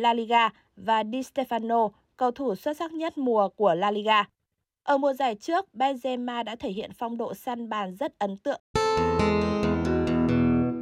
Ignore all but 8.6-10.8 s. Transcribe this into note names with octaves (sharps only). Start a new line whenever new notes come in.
C4 A4
E2
G#3
C4
E2
B2
E2
B2